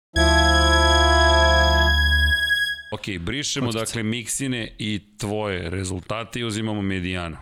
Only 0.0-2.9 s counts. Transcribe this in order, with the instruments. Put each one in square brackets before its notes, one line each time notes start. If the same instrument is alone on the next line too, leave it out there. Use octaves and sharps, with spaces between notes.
[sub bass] D2 [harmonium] F3 E4 [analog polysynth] G#6